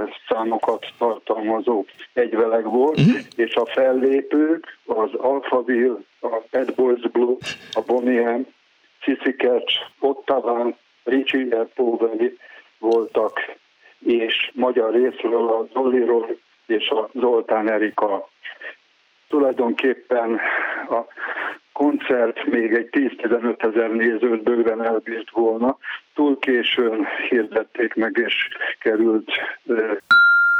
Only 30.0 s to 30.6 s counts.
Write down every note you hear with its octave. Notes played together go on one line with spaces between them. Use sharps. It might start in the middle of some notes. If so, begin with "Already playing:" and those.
F6